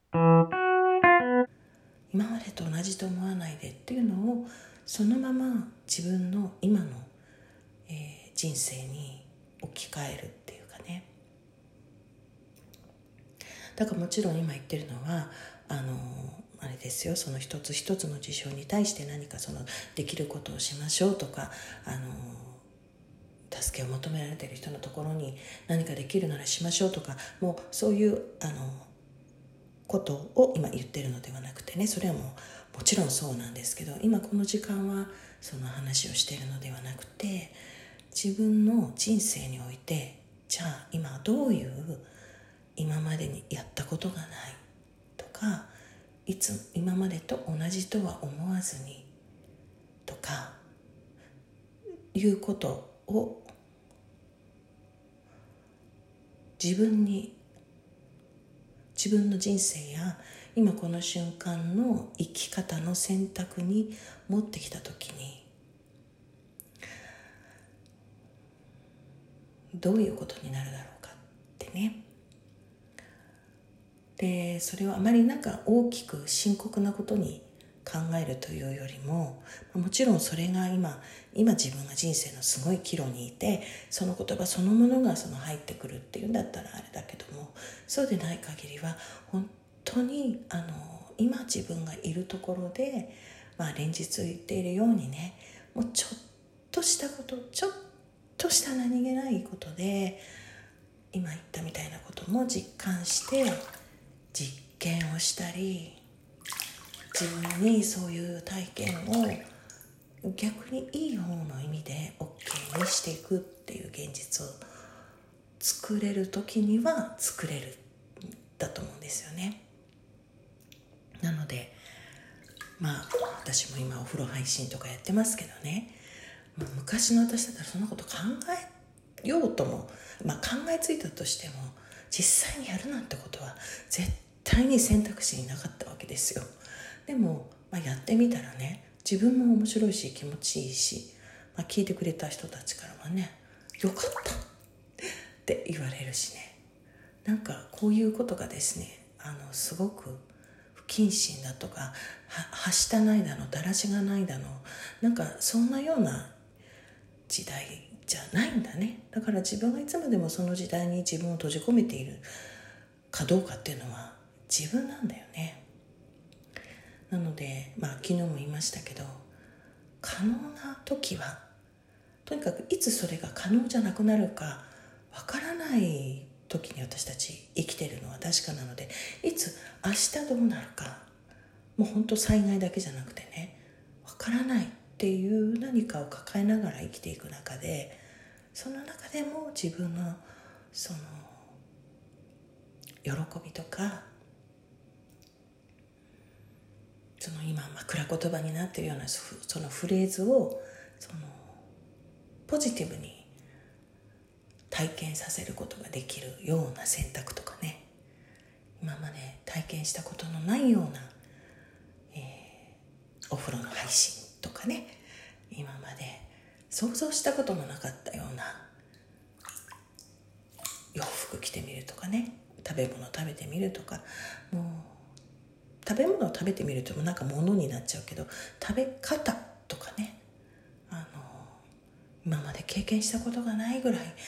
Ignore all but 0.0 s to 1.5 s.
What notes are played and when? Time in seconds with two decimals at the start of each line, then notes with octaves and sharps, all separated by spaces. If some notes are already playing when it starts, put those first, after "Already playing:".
0.14 E3
0.52 F#4
1.04 F4
1.20 B3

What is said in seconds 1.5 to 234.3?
今までと同じと思わないでっていうのをそのまま自分の今の、えー、人生に置き換えるっていうかね。だからもちろん今言ってるのはあのあれですよその一つ一つの事象に対して何かそのできることをしましょうとかあの助けを求められている人のところに何かできるならしましょうとかもうそういうあのことを今言ってるのではなくてねそれはもうもちろんそうなんですけど今この時間はその話をしているのではなくて自分の人生においてじゃあ今どういう今までにやったことがないとかいつ今までと同じとは思わずにとかいうことを自分に自分の人生や今この瞬間の生き方の選択に持ってきた時にどういうことになるだろうかってね。でそれをあまりなんか大きく深刻なことに考えるというよりももちろんそれが今今自分が人生のすごい岐路にいてその言葉そのものがその入ってくるっていうんだったらあれだけどもそうでない限りは本当にあの今自分がいるところで、まあ、連日言っているようにねもうちょっとしたことちょっとした何気ないことで今言ったみたいなことも実感して実験をしたり 自分にそういう体験を逆にいい方の意味で OK にしていくっていう現実を 作れる時には作れるだと思うんですよね。なのでまあ私も今お風呂配信とかやってますけどね、まあ、昔の私だったらそんなこと考えようとも、まあ、考えついたとしても実際にやるなんてことは絶対に選択肢になかったわけですよでも、まあ、やってみたらね自分も面白いし気持ちいいし、まあ、聞いてくれた人たちからはねよかったって言われるしね。なんかこういうことがですねあのすごく不謹慎だとかはしたないだのだらしがないだのなんかそんなような時代じゃないんだね。だから自分がいつまでもその時代に自分を閉じ込めているかどうかっていうのは自分なんだよね。なので、まあ、昨日も言いましたけど可能な時はとにかくいつそれが可能じゃなくなるかわからない時に私たち生きてるのは確かなのでいつ明日どうなるかもう本当災害だけじゃなくてねわからないっていう何かを抱えながら生きていく中でその中でも自分のその喜びとかその今枕言葉になっているようなそのフレーズをそのポジティブに体験させることができるような選択とかね。今まで体験したことのないような、えー、お風呂の配信とかね。今まで想像したこともなかったような洋服着てみるとかね。食べ物食べてみるとか。もう食べ物を食べてみるともなんか物になっちゃうけど食べ方とかねあの今まで経験したことがないぐらい